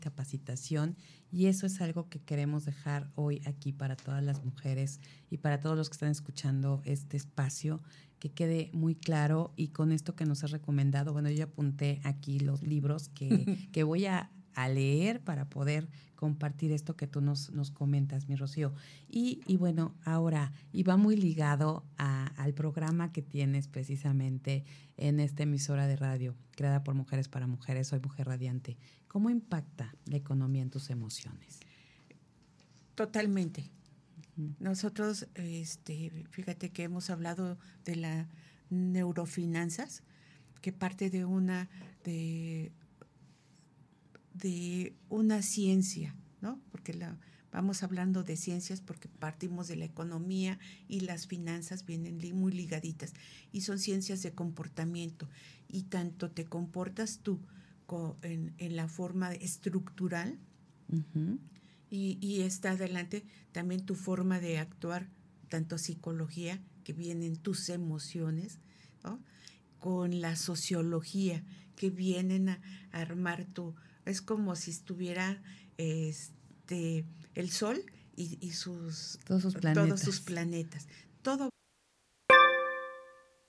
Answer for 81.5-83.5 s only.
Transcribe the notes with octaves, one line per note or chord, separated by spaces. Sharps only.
C5 D6 A6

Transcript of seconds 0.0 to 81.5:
capacitación y eso es algo que queremos dejar hoy aquí para todas las mujeres y para todos los que están escuchando este espacio, que quede muy claro y con esto que nos has recomendado, bueno, yo apunté aquí los libros que, que voy a a leer para poder compartir esto que tú nos, nos comentas, mi Rocío. Y, y bueno, ahora, y va muy ligado al programa que tienes precisamente en esta emisora de radio, creada por Mujeres para Mujeres, Soy Mujer Radiante. ¿Cómo impacta la economía en tus emociones? Totalmente. Nosotros, este, fíjate que hemos hablado de la neurofinanzas, que parte de una de de una ciencia, ¿no? Porque la, vamos hablando de ciencias porque partimos de la economía y las finanzas vienen muy ligaditas y son ciencias de comportamiento y tanto te comportas tú en, la forma estructural y, y, está adelante también tu forma de actuar, tanto psicología que vienen tus emociones, ¿no? con la sociología que vienen a armar tu, es como si estuviera este el sol y, sus todos sus planetas. Todos sus planetas. Todo